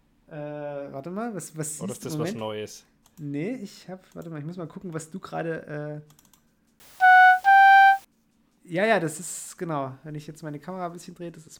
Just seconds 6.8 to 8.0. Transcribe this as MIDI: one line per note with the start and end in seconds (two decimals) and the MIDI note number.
7.03 7.34 78
7.47 7.93 79